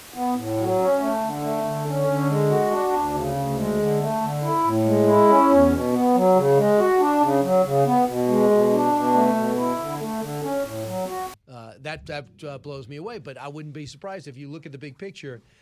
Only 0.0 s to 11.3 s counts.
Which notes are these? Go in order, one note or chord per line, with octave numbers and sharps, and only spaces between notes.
B3
A2
F#3
C#4
A3
D3
A3
D3
C#4
D3
G#3
F#4
D4
D2
C#3
D2
G#3
D3
A3
D3
E4
A2
G#3
E4
C#4
E2
B2
B3
F#3
C#3
G#3
F#4
D4
C#3
F#3
C#3
B3
B2
G#3
B2
D4
B2
A3
B2
E4
D3
A3
D3
C#4
A2
F#3
F#4